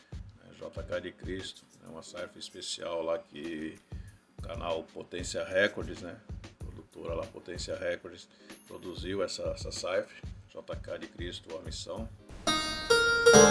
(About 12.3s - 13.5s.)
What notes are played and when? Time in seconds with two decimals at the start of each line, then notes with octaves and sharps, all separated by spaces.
12.47 D#4
12.90 A#4
13.26 A#4
13.33 D3 G#3 C5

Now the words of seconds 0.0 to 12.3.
né, JK de Cristo, é uma cipher especial lá que canal Potência Records, né? Produtora lá Potência Records produziu essa, essa cipher, JK de Cristo, a missão.